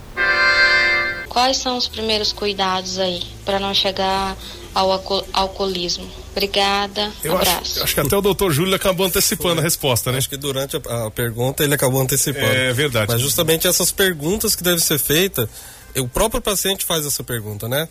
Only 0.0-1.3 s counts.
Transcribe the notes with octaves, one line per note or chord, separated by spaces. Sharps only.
B3 F4 G4 C5 D5